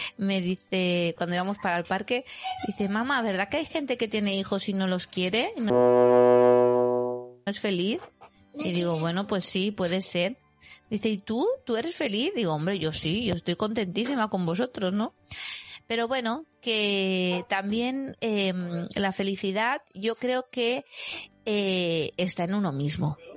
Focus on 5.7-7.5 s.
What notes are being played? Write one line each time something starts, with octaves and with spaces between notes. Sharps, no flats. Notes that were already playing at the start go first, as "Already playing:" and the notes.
Already playing: B2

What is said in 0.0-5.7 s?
me dice, cuando íbamos para el parque, dice, mamá, ¿verdad que hay gente que tiene hijos y no los quiere y no